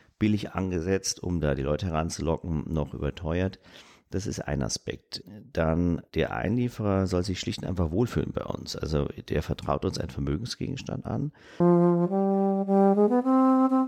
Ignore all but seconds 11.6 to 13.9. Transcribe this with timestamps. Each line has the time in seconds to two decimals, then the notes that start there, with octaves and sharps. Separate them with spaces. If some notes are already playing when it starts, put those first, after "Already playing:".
Already playing: F3
12.09 G3
12.66 G3
12.95 G#3
13.09 B3
13.23 C4
13.70 C4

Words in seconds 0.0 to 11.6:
billig angesetzt, um da die Leute heranzulocken, noch überteuert. Das ist ein Aspekt. Dann der Einlieferer soll sich schlicht und einfach wohlfühlen bei uns. Also der vertraut uns einen Vermögensgegenstand an,